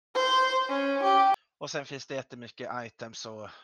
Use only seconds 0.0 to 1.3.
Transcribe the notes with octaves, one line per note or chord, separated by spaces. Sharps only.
C5
C#4
G4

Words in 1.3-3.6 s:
Och sen finns det jättemycket items och